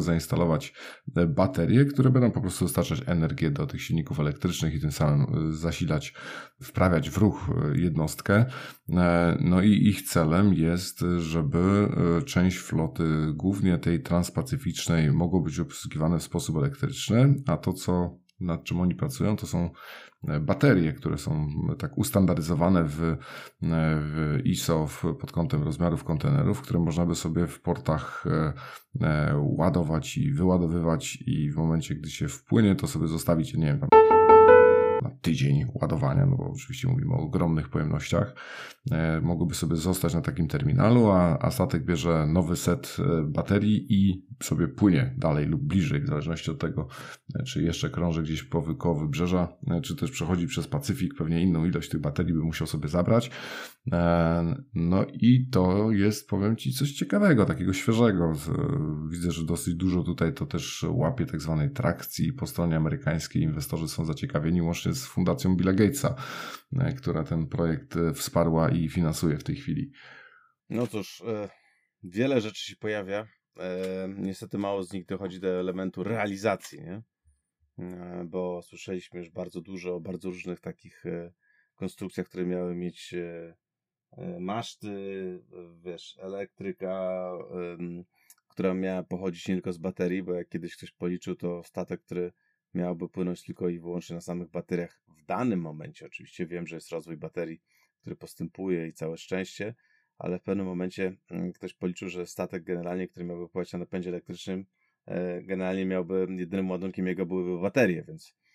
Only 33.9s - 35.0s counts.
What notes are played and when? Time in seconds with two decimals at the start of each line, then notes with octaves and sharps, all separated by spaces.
33.92 A4
34.11 A4
34.29 A4
34.48 B4